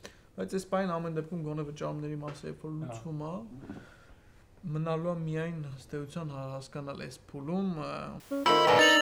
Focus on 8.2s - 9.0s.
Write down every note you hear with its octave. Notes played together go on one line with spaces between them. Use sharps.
C#4
D#3 A3 C4 E4 F4 B5 E6
B1 G#2 D4 A#4 B4 D#5
D#4 A6 F7 F#7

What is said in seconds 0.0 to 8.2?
բայց այս բանը ամեն դեպքում գոնե վճարումների մասը երբ որ լուծվում է, մնալու է միայն ստեյության հասկանալ այս փուլում